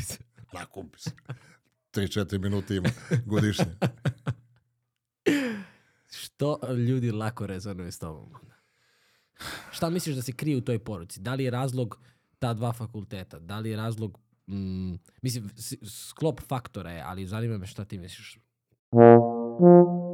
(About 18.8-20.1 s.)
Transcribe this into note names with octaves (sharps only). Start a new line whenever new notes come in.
A#2
F3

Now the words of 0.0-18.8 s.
se. Nakupi se. 3-4 minuta ima godišnje. Što ljudi lako rezonuju s tobom? Šta misliš da se krije u toj poruci? Da li je razlog ta dva fakulteta? Da li je razlog, mm, mislim, sklop faktora je, ali zanima me šta ti misliš.